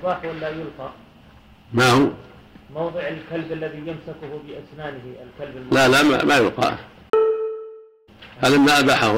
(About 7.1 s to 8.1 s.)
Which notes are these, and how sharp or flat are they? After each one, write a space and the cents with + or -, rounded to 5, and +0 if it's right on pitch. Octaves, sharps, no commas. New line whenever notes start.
A4 +5